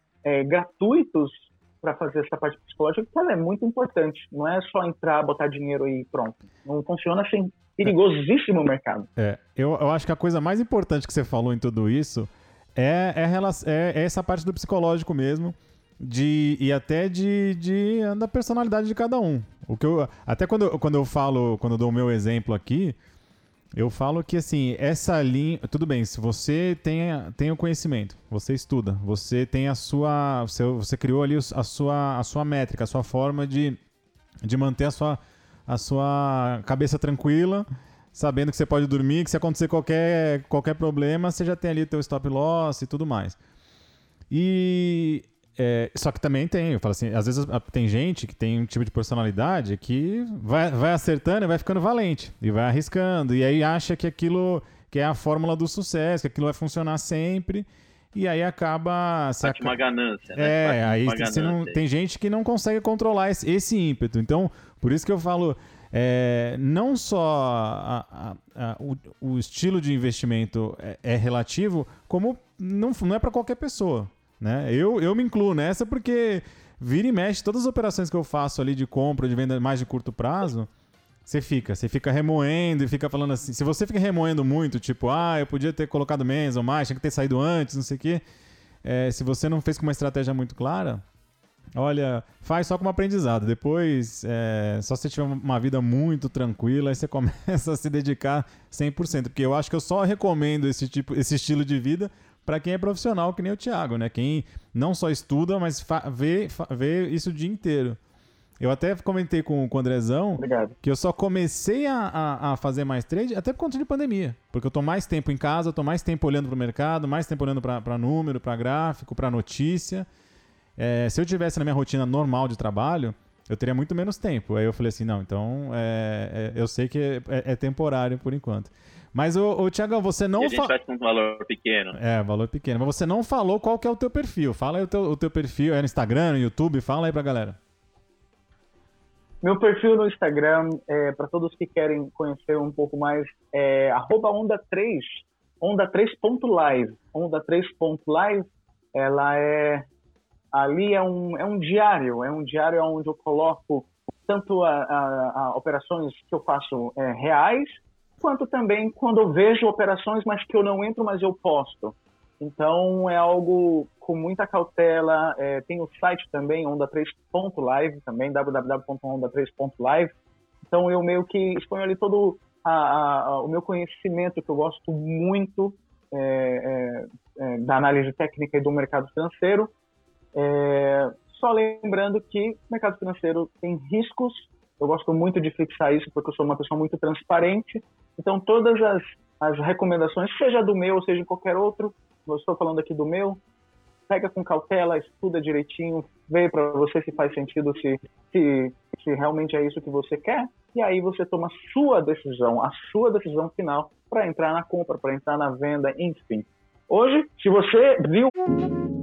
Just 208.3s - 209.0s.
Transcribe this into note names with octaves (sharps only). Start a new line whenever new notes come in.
F#4
F2 D#3 A#3 C#4 F4 G#4
F#4
F4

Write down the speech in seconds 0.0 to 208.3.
é, gratuitos para fazer essa parte psicológica, porque ela é muito importante. Não é só entrar, botar dinheiro e pronto. Não funciona assim. Perigosíssimo o mercado. É, eu, eu acho que a coisa mais importante que você falou em tudo isso é, é, é, é essa parte do psicológico mesmo de e até de, de da personalidade de cada um. O que eu, até quando, eu, quando eu falo, quando eu dou o meu exemplo aqui, eu falo que assim, essa linha, tudo bem, se você tem, tem o conhecimento, você estuda, você tem a sua, você, você criou ali a sua, a sua métrica, a sua forma de, de manter a sua, a sua cabeça tranquila, sabendo que você pode dormir, que se acontecer qualquer, qualquer problema, você já tem ali teu stop loss e tudo mais. E é, só que também tem, eu falo assim, às vezes tem gente que tem um tipo de personalidade que vai, vai acertando e vai ficando valente, e vai arriscando, e aí acha que aquilo que é a fórmula do sucesso, que aquilo vai funcionar sempre, e aí acaba... Bate uma ganância, né? É, aí você não, tem gente que não consegue controlar esse, esse ímpeto, então, por isso que eu falo... É, não só a, a, a, o, o, estilo de investimento é, é relativo, como não, não é para qualquer pessoa. Né? Eu, eu me incluo nessa porque vira e mexe, todas as operações que eu faço ali de compra, de venda mais de curto prazo, você fica, você fica remoendo e fica falando assim. Se você fica remoendo muito, tipo, ah, eu podia ter colocado menos ou mais, tinha que ter saído antes, não sei o quê. É, se você não fez com uma estratégia muito clara, olha, faz só como aprendizado. Depois, é, só se tiver uma vida muito tranquila, aí você começa a se dedicar 100%. Porque eu acho que eu só recomendo esse tipo, esse estilo de vida para quem é profissional, que nem o Thiago, né? Quem não só estuda, mas vê, vê isso o dia inteiro. Eu até comentei com, com o Andrezão Obrigado. que eu só comecei a, a, a, fazer mais trade até por conta de pandemia. Porque eu tô mais tempo em casa, eu tô mais tempo olhando pro mercado, mais tempo olhando para número, para gráfico, para notícia. É, se eu tivesse na minha rotina normal de trabalho, eu teria muito menos tempo. Aí eu falei assim, não, então é, é, eu sei que é, é, é temporário por enquanto. Mas, o, o Tiagão, você não... E a gente fa... faz com um valor pequeno. É, valor pequeno. Mas você não falou qual que é o teu perfil. Fala aí o teu, o teu perfil, é no Instagram, no YouTube, fala aí pra galera. Meu perfil no Instagram, é, para todos que querem conhecer um pouco mais, é onda3, onda3.live. Onda3.live, ela é... Ali é um, é um diário, é um diário onde eu coloco tanto a, a, a operações que eu faço é, reais, quanto também quando eu vejo operações, mas que eu não entro, mas eu posto. Então é algo com muita cautela. É, tem o site também, onda3.live, também www.onda3.live. Então eu meio que exponho ali todo a, a, o meu conhecimento, que eu gosto muito é, é, é da análise técnica e do mercado financeiro. É, só lembrando que o mercado financeiro tem riscos eu gosto muito de fixar isso porque eu sou uma pessoa muito transparente. Então, todas as, as recomendações, seja do meu, seja de qualquer outro, eu estou falando aqui do meu, pega com cautela, estuda direitinho, vê para você se faz sentido, se, se, se realmente é isso que você quer, e aí você toma a sua decisão, a sua decisão final para entrar na compra, para entrar na venda, enfim. Hoje, se você viu